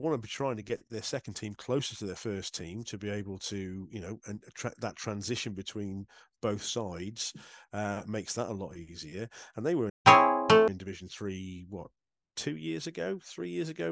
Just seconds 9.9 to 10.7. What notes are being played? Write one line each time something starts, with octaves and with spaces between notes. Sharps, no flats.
C4 E4 G#4 C#5
A3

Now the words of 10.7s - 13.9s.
in Division Three, what, two years ago, three years ago,